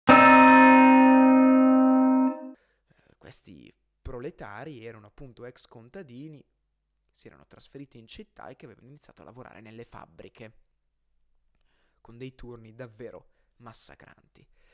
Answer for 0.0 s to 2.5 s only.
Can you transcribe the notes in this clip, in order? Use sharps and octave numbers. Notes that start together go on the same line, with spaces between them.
C4 D#4 D5 E6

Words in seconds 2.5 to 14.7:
Eh, questi proletari erano appunto ex contadini, si erano trasferiti in città e che avevano iniziato a lavorare nelle fabbriche, con dei turni davvero massacranti.